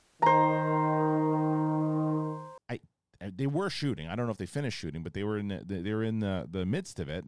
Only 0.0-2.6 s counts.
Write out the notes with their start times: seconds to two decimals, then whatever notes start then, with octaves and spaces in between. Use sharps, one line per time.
0.22 D#3 C5 A#5